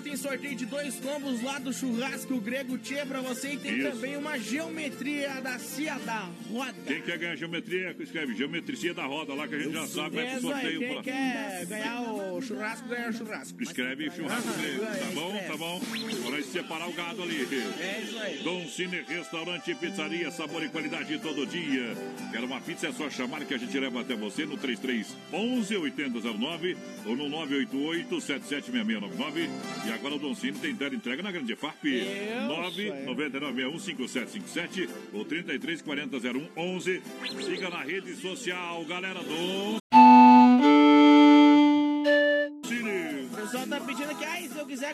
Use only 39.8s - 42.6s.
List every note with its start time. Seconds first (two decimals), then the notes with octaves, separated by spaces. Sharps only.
39.92 B3 A5
40.62 D4 A4
42.05 D5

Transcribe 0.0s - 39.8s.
tem sorteio de dois combos lá do churrasco grego Tchê pra você. E tem Isso. também uma geometria da Cia da Roda. Quem quer ganhar geometria, escreve geometria da roda lá que a gente já sabe. É sorteio. Quem pra... quer ganhar o churrasco, ganha o churrasco. Escreve churrasco grego. Tá bom, tá bom. Pra nós separar o gado ali. É isso aí. Dom Cine Restaurante e Pizzaria, sabor e qualidade todo dia. Quer uma pizza? É só chamar que a gente leva até você no 3311 8009 ou no 988 776699. E agora o Don Cine tem entrega na Grande FAP. 999615757 ou 33400111. Siga na rede social, galera Don